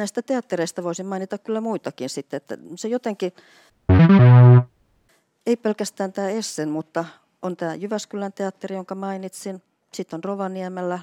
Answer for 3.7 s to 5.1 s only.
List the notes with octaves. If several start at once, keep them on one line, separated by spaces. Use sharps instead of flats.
F#2
E3
G3
B2